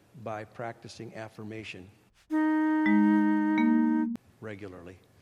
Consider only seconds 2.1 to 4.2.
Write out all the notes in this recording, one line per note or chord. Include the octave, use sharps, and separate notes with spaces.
D#4
G#3
A#3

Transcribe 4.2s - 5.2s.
regularly,